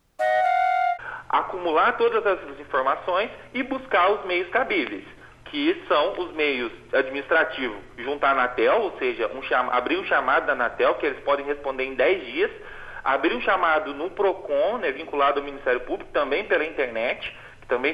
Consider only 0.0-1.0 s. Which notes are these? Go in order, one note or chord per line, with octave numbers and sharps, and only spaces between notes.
D#5 F#5
F5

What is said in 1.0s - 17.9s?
acumular todas essas informações e buscar os meios cabíveis que são os meios administrativos junto à Anatel, ou seja, um abrir um chamado da Anatel, que eles podem responder em 10 dias, abrir um chamado no PROCON, né, vinculado ao Ministério Público, também pela internet, que também